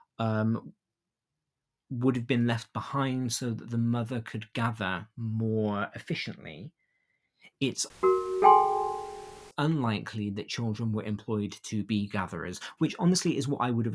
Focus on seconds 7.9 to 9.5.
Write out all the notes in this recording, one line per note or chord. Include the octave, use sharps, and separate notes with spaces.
F#4 A#4
G#4 A4 G5 G#5 C6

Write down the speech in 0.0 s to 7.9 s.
um, would have been left behind so that the mother could gather more efficiently, it's